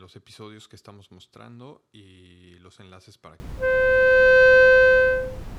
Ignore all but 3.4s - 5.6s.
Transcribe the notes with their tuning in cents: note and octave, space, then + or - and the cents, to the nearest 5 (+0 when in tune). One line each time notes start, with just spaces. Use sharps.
C5 -25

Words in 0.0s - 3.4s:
los episodios que estamos mostrando y los enlaces para